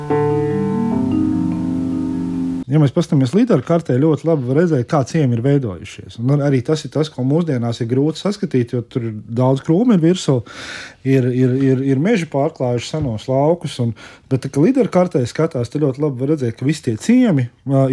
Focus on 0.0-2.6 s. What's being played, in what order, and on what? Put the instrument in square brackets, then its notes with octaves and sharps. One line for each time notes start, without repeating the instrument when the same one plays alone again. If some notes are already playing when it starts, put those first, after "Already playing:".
Already playing: [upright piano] D3
[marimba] A2 [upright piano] D3
[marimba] D#4
G3
A#3
[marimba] G2 [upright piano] C3
[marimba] D#4
F3
C4
G2
D#4
F3
C4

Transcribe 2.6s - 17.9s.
Ja mēs paskatāmies līderi kartē, ļoti labi var redzēt, kā ciemi ir veidojušies. Un arī tas ir tas, ko mūsdienās ir grūti saskatīt, jo tur ir daudz krūmu ir virsū, ir, ir, ir, ir meži pārklājuši senos laukus. Un, bet, kad līderi kartē skatās, tad ļoti labi var redzēt, ka visi tie ciemi uh,